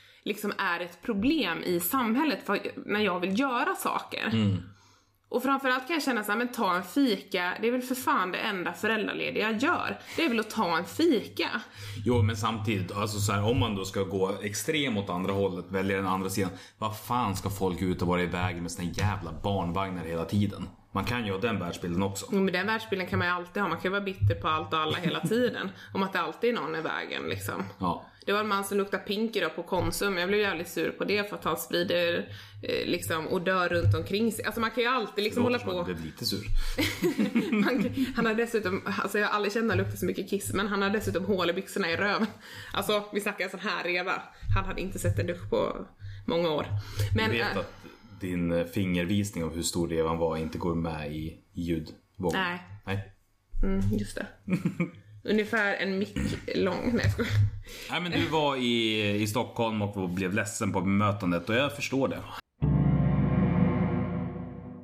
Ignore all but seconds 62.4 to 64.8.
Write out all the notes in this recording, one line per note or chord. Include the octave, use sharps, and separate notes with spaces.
C2 G2 B2 D3 F3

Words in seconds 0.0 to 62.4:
liksom är ett problem i samhället för, när jag vill göra saker. Och framförallt kan jag känna såhär, men ta en fika, det är väl för fan det enda föräldralediga jag gör. Det är väl att ta en fika. Jo men samtidigt, alltså så här, om man då ska gå extrem åt andra hållet, välja den andra sidan. Vad fan ska folk ut och vara iväg med sina jävla barnvagnar hela tiden? Man kan ju ha den världsbilden också. Jo, men den världsbilden kan man ju alltid ha, man kan ju vara bitter på allt och alla hela tiden. Om att det alltid är någon i vägen liksom. Ja. Det var en man som luktade pinky då på Konsum, jag blev jävligt sur på det för att han sprider eh, liksom odör runt omkring sig. Alltså man kan ju alltid liksom hålla på. jag blev lite sur. Kan- han har dessutom, alltså jag har aldrig känt luktar så mycket kiss, men han har dessutom hål i byxorna i röven. Alltså vi snackar en sån här reva. Han hade inte sett en dusch på många år. Men, Jag vet äh, att din eh, fingervisning av hur stor revan var inte går med i ljudvågen. Nej. Nej. mm, just det. Ungefär en mick lång. Nej jag. Nej men du var i, i Stockholm och blev ledsen på bemötandet och jag förstår det.